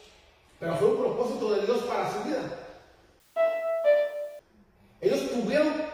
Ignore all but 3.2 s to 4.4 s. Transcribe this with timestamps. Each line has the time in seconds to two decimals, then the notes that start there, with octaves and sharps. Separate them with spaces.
3.37 E5
3.85 D5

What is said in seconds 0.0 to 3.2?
pero fue un propósito de Dios para su vida.